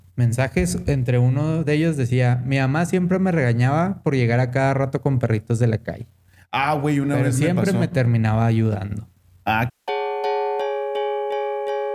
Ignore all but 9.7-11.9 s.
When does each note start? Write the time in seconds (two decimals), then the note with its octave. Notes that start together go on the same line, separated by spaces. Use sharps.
9.88 G#4 C#5 F#5 A5
10.24 G#4 C#5 F#5 A5
10.59 G#4 C#5 G#5
10.95 G#4 C#5 G#5
11.31 G#4 C#5 G#5
11.67 G#4 C#5 G#5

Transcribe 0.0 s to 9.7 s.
mensajes. Entre uno de ellos decía: Mi mamá siempre me regañaba por llegar a cada rato con perritos de la calle. Ah, güey, una pero vez siempre me me, pasó. terminaba ayudando. Ah,